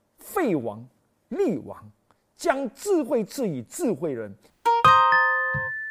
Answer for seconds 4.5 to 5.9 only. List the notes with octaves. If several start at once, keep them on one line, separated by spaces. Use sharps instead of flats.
A#4
C5 A#5 D#6
A6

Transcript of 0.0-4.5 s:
废王、立王，将智慧赐予智慧人，